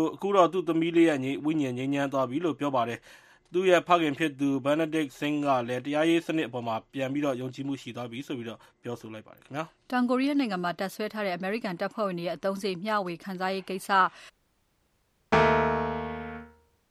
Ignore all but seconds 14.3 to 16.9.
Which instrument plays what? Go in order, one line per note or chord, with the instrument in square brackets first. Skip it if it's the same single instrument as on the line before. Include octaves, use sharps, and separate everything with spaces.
[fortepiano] D#2 A3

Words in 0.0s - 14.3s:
ခုတော့သူ့သမီးလေးရဲ့ဝိညာဉ်ငြိမ်းချမ်းသွားပြီလို့ပြောပါတယ်။ သူ့ရဲ့ဖခင်ဖြစ်သူ Benedict Singh ကလည်းတရားရေးစနစ်အပေါ်ပြန်ပြီးယုံကြည်မှုရှိသွားပြီလို့ ပြောဆိုလိုက်ပါတယ်။တောင်ကိုရီးယားနိုင်ငံမှာတပ်စွဲထားတဲ့အမေရိကန်တပ်ဖွဲ့ဝင်တွေရဲ့အသုံးစရိတ်မျှဝေခံစားရေးကိစ္စ